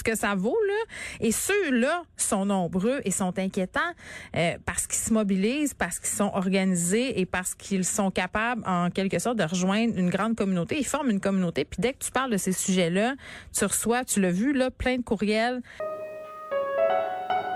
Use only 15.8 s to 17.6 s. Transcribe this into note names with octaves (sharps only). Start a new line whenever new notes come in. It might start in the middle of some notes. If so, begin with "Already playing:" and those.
Already playing: D#5
C#5
E5
F#5
F#5